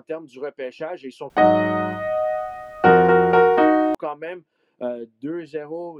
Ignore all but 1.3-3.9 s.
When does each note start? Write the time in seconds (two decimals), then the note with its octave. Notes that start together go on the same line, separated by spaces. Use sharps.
1.37 G#2 F#3 D#5 F#5
2.84 F2 F3 F#4 A#4
3.08 F#4 A#4
3.33 F#4 A#4
3.57 D#4 F#4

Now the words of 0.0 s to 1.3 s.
termes du repêchage. Ils sont